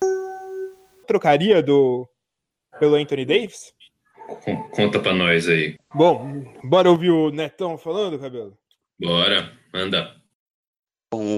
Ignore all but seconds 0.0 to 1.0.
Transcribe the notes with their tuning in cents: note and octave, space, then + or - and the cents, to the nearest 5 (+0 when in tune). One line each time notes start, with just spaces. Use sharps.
F#4 +45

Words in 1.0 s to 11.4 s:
trocaria do pelo Anthony Davis? Conta para nós aí. Bom, bora ouvir o Netão falando, Cabelo? Bora, manda. Bom,